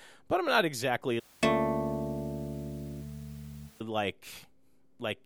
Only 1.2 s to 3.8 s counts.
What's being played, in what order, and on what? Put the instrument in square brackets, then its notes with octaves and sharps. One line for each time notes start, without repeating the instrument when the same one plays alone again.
[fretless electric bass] D2 A#3 [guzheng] A3 [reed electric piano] C#4 F4 D5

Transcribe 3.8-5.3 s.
like like